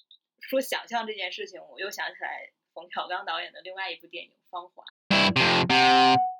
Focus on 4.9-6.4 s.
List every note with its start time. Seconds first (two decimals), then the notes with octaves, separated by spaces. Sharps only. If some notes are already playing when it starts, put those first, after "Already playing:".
5.11 G2 E4
5.36 F2 C3
5.70 C3 F#5